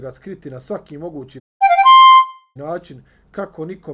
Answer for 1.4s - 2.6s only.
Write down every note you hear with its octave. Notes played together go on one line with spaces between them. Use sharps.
G5
F5
G5
C6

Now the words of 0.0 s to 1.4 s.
ga skriti na svaki mogući